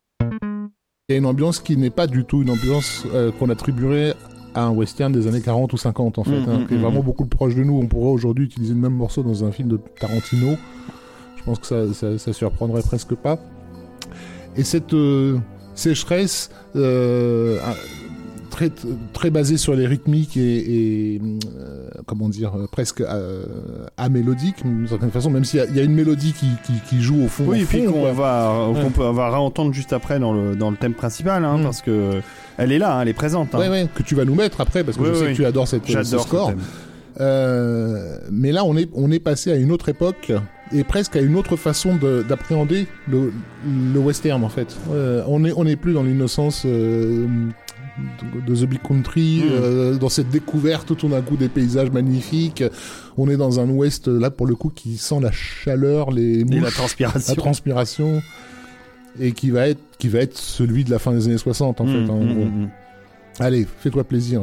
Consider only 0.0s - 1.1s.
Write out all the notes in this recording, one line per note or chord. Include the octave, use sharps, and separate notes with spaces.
A#2
A3
G#3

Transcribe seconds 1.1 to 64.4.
y a une ambiance qui n'est pas du tout une ambiance euh, qu'on attribuerait à un western des années 40 ou 50 en fait, Mm, hein, mm, qui est mm, vraiment beaucoup plus proche de nous. On pourrait aujourd'hui utiliser le même morceau dans un film de Tarantino. Je pense que ça, ça, ça surprendrait presque pas. Et cette euh, sécheresse euh, très très basée sur les rythmiques et, et, euh, comment dire presque amélodique d'une certaine façon, même s'il y a- il y, a une mélodie qui, qui, qui joue au fond. Oui, et puis qu'on va, Ouais. qu'on peut, on va réentendre juste après dans le, dans le thème principal, hein, Mm. parce que elle est là, hein, elle est présente. hein. Ouais, ouais, que tu vas nous mettre après parce que Oui, je sais oui. que tu adores cette, ce score. Euh, mais là, on est, on est passé à une autre époque et presque à une autre façon de- d'appréhender le, le western en fait. Euh, on est, on n'est plus dans l'innocence euh, de The Big Country, Mm. euh, dans cette découverte tout d'un coup des paysages magnifiques. On est dans un Ouest là pour le coup qui sent la chaleur, les Et mouches, la transpiration. la transpiration, et qui va être qui va être celui de la fin des années 60 en fait. Mm, en mm, gros. mm, mm. Allez, fais-toi plaisir.